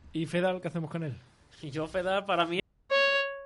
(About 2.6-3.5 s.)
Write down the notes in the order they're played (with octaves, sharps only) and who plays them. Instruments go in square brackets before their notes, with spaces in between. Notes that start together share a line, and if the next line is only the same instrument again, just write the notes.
[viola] C#5